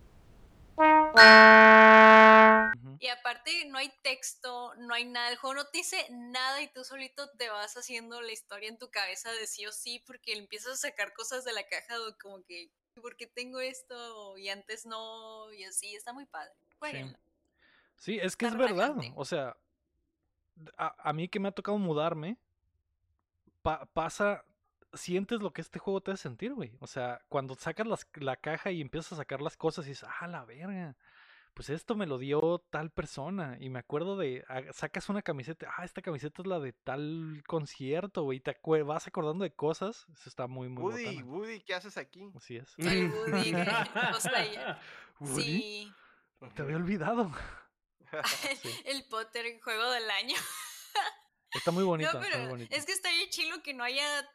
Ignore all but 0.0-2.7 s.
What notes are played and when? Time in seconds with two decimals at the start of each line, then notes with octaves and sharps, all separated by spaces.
0.79 D#4
1.17 A3 F#6 G6 A#6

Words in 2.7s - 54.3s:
Y aparte no hay texto, no hay nada, el juego no te dice nada y tú solito te vas haciendo la historia en tu cabeza de sí o sí porque empiezas a sacar cosas de la caja como que, ¿por qué tengo esto? Y antes no, y así, está muy padre. Jueguenlo. Sí, es que es verdad. O sea, a, a mí que me ha tocado mudarme, pa- pasa, sientes lo que este juego te hace sentir, güey. O sea, cuando sacas las- la caja y empiezas a sacar las cosas y dices, ah, la verga. Pues esto me lo dio tal persona. Y me acuerdo de, sacas una camiseta, ah, esta camiseta es la de tal concierto, güey. y Te vas acordando de cosas. Eso está muy, muy Woody, botana. Woody, ¿qué haces aquí? Así es. Woody. Woody, Sí, te había olvidado. el Potter juego del año. Está muy bonito, No, está muy pero es que está bien chilo que no haya